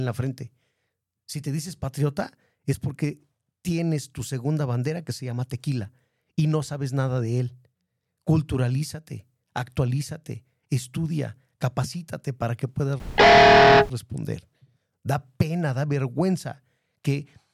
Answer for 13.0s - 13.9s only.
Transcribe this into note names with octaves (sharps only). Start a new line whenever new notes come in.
G#4 B4 D5 E5 F5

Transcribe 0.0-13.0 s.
la frente. Si te dices patriota es porque tienes tu segunda bandera que se llama tequila y no sabes nada de él. Culturalízate, actualízate, estudia, capacítate para que puedas